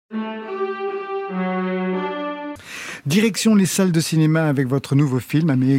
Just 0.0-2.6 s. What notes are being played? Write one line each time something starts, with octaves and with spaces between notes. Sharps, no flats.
A3
G4
G4
F#3
D4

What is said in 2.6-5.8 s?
Direction les salles de cinéma avec votre nouveau film,